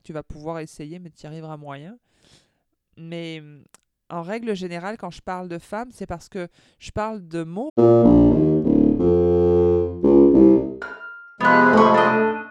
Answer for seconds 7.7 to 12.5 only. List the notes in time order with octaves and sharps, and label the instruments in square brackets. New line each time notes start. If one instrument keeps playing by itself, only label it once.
[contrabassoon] A#2
A#1
D#2
D1
F2
C#2
C2
[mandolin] F6
[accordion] C3 F3 G#3 [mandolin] B3 F#6
[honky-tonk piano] A3 [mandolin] B5 C#6
[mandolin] D4 D#5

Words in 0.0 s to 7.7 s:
tu vas pouvoir essayer, mais tu y arriveras moyen. Mais en règle générale, quand je parle de femme, c'est parce que je parle de mon